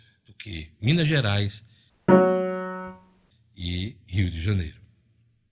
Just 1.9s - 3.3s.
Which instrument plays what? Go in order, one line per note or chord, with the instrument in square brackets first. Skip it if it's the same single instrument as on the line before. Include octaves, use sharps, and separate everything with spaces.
[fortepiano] F#3 F#4